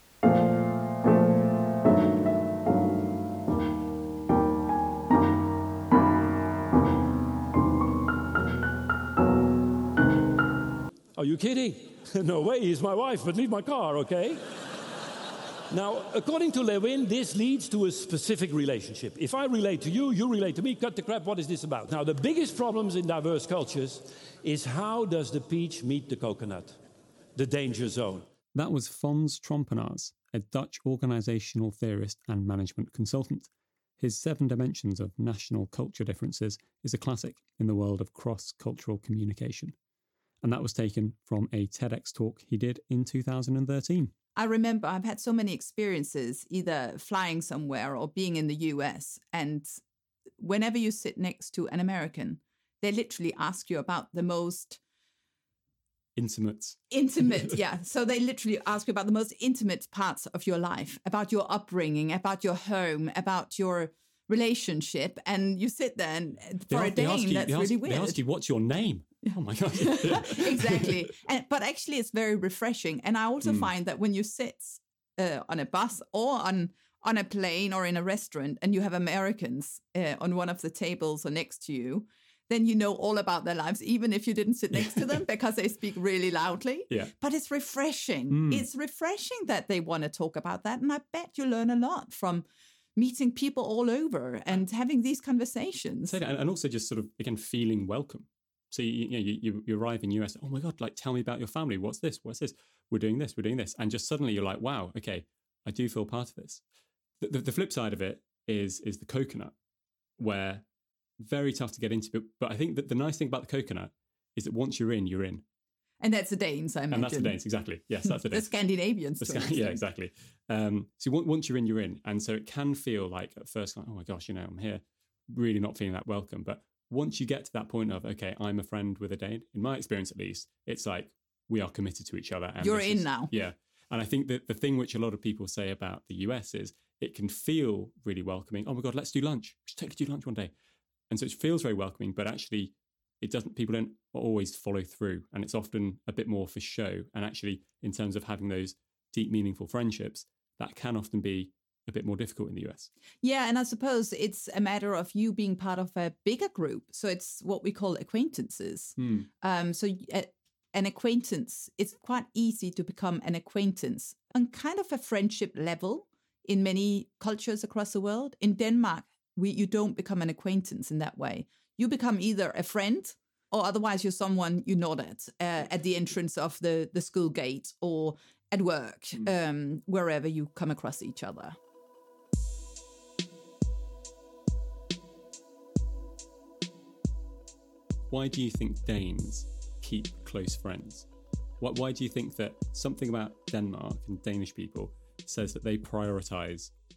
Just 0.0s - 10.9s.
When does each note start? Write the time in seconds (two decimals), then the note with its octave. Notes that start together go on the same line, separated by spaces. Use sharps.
0.23 A#2 F3 A3 F5
1.04 A#2 F3 A3
1.85 G2 D#3 F#3 A3 E5
2.26 E5
2.66 G2 D#3 F#3 A3 F5
3.48 D#2 D#3 G3 A#3
4.29 D#2 D#3 G3 A#3 G5
4.69 G#5
5.10 F#2 D#3 G3 A#3 A#5
5.92 F#2 D#3 G3 A#3 B5
6.72 E2 C3 D#3 G3 A#3
7.54 E2 C3 D#3 G3 A#3 C6
7.81 C#6
8.08 F6
8.35 E2 B2 F#3 A#3 F6
8.63 F#6
8.89 F6
9.17 E2 B2 F#3 A#3 E6
9.97 C#2 C3 D#3 F#6
10.39 F6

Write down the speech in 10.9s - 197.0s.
Are you kidding? no way, he's my wife, but leave my car, okay? Now, according to Lewin, this leads to a specific relationship. If I relate to you, you relate to me, cut the crap, what is this about? Now, the biggest problems in diverse cultures is how does the peach meet the coconut? The danger zone. That was Fons Trompenaars, a Dutch organisational theorist and management consultant. His Seven Dimensions of National Culture Differences is a classic in the world of cross cultural communication. And that was taken from a TEDx talk he did in 2013. I remember I've had so many experiences, either flying somewhere or being in the US. And whenever you sit next to an American, they literally ask you about the most Intimate. intimate yeah so they literally ask you about the most intimate parts of your life about your upbringing about your home about your relationship and you sit there and They for a they ask dane you- that's they ask- really They weird ask you, what's your name? Oh my God. exactly and, but actually it's very refreshing and i also Hmm. find that when you sit uh, on a bus or on on a plane or in a restaurant and you have americans uh, on one of the tables or next to you then you know all about their lives even if you didn't sit next to them because they speak really loudly Yeah. but it's refreshing Mm. it's refreshing that they want to talk about that and i bet you learn a lot from meeting people all over and having these conversations. And and also just sort of again feeling welcome. So you, you know you, you arrive in US. Oh my god! Like tell me about your family. What's this? What's this? We're doing this. We're doing this. And just suddenly you're like, wow. Okay, I do feel part of this. The, the, the flip side of it is is the coconut, where very tough to get into. But but I think that the nice thing about the coconut is that once you're in, you're in. And that's the Danes, I imagine. And that's the Danes, exactly. Yes, that's the the Danes. Scandinavians. The to Sca- an yeah, exactly. Um, so on- once you're in, you're in, and so it can feel like at first, like, oh my gosh, you know, I'm here, really not feeling that welcome. But once you get to that point of, okay, I'm a friend with a Dane. In my experience, at least, it's like we are committed to each other. You're in is- now. Yeah, and I think that the thing which a lot of people say about the US is it can feel really welcoming. Oh my god, let's do lunch. Just take you to lunch one day, and so it feels very welcoming. But actually, it doesn't. People don't always follow through, and it's often a bit more for show. And actually, in terms of having those deep, meaningful friendships, that can often be a bit more difficult in the US. Yeah, and I suppose it's a matter of you being part of a bigger group. So it's what we call acquaintances. Hmm. Um, so an acquaintance, it's quite easy to become an acquaintance on kind of a friendship level in many cultures across the world. In Denmark, we you don't become an acquaintance in that way. You become either a friend or otherwise you're someone you nod at uh, at the entrance of the, the school gate or at work, um, wherever you come across each other. Why do you think Danes keep close friends? Why, why do you think that something about Denmark and Danish people says that they prioritize